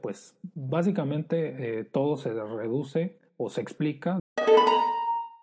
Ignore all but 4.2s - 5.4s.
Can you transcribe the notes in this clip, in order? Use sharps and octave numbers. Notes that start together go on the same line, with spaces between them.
D#5
A4
B5
A#5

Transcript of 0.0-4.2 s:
pues básicamente eh, todo se reduce o se explica